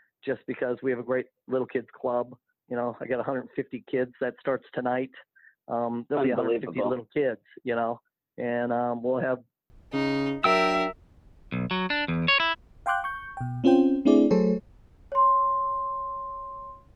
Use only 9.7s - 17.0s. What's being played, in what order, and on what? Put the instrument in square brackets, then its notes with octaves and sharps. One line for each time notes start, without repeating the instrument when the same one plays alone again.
[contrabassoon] C#3 [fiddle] D#4
[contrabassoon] F#3 [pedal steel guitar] D4 G5 E6 [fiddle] A#4 [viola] E5
[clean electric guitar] B1
F#3
D4
E2
C#5
E4
[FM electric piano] F5 G5 C6 D6 F#6 G6
C#6 G6
B2 G5
C4 C#4 F4 C5 G5
A3 C4 D4 E4 G#4 D5
F#3 A3 G#4 A4 C5 C#5
[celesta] C#5 C6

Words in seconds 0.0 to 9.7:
just because we have a great little kids club. You know, I got 150 kids that starts tonight. Um, there'll be 150 little kids, you know, and um, we'll have